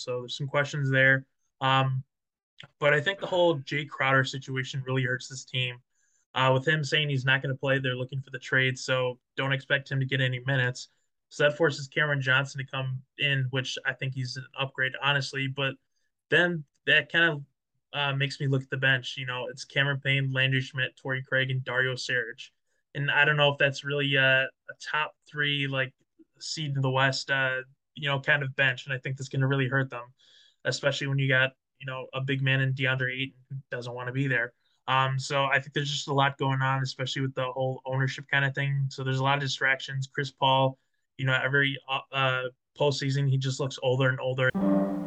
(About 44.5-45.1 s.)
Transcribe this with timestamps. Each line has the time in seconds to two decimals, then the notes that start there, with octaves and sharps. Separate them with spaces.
44.55 G3
44.58 F3
44.61 D4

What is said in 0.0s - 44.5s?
So there's some questions there. Um, but I think the whole Jae Crowder situation really hurts this team. Uh, with him saying he's not going to play, they're looking for the trade, so don't expect him to get any minutes. So that forces Cameron Johnson to come in, which I think he's an upgrade, honestly. But then that kind of uh, makes me look at the bench. You know, it's Cameron Payne, Landry Shamet, Torrey Craig, and Dario Saric. And I don't know if that's really a, a top three like seed in the West, uh, you know, kind of bench. And I think that's going to really hurt them, especially when you got you know a big man in DeAndre Ayton who doesn't want to be there. Um, so I think there's just a lot going on, especially with the whole ownership kind of thing. So there's a lot of distractions. Chris Paul, you know, every uh, uh postseason he just looks older and older.